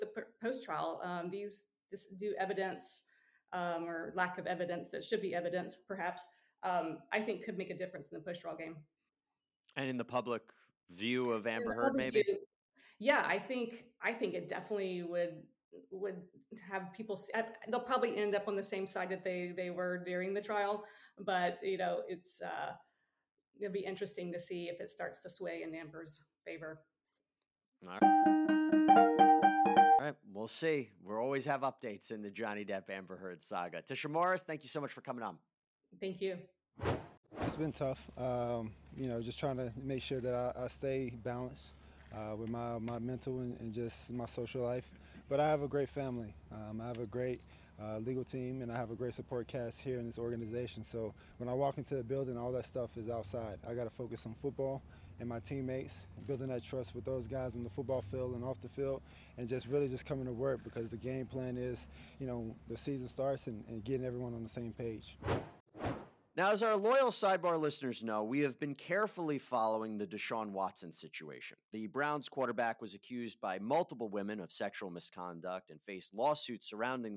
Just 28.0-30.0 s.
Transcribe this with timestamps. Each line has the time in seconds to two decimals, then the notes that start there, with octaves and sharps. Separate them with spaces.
28.01 D#4 G5
28.26 D#4
28.49 D#4
28.72 D#4
28.88 G5
28.96 A#4 F5
29.19 D#4 G5
29.42 D#4 G5
29.65 A#4 G#5
29.77 G5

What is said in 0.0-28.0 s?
the post trial. Um, these this new evidence um, or lack of evidence that should be evidence, perhaps, um, I think could make a difference in the post trial game. And in the public view of Amber Heard, maybe. View, yeah, I think I think it definitely would would have people they'll probably end up on the same side that they they were during the trial but you know it's uh it'll be interesting to see if it starts to sway in amber's favor All